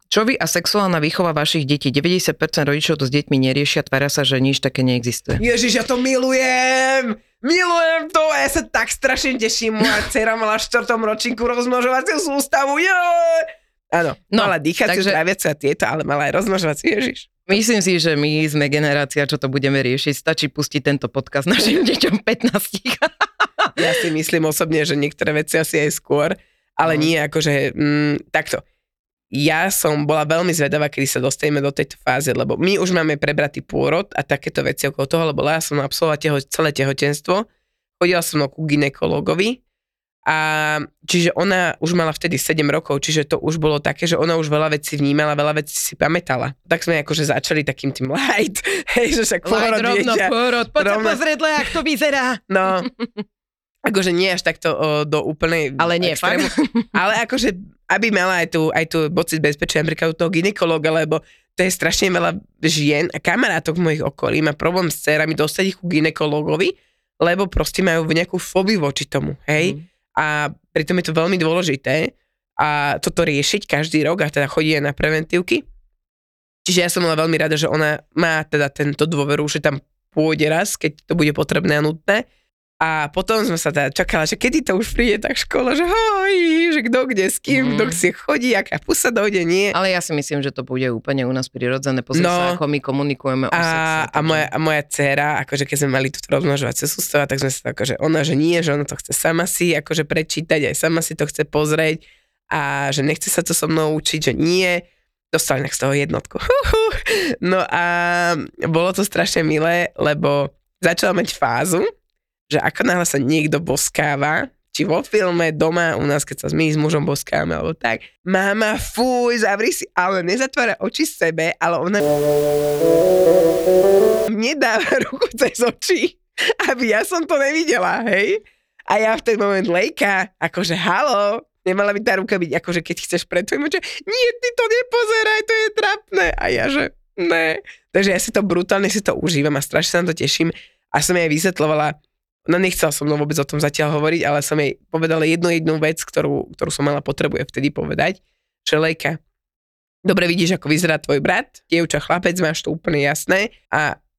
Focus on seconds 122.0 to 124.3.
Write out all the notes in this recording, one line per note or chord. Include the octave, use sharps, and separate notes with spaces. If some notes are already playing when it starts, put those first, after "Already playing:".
Already playing: D3
E3
F#3
E3
F#3
E3
F#3
G3
A3